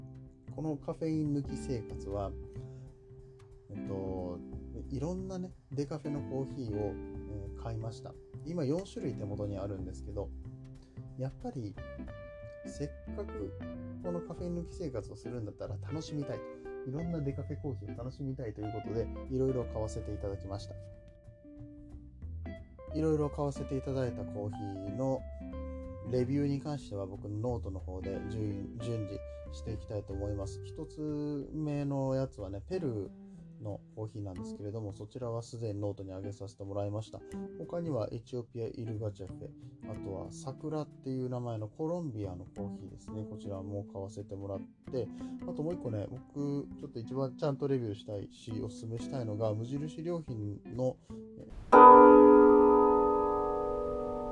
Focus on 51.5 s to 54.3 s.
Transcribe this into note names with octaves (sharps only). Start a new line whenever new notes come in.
B3 D4 G#4 A#4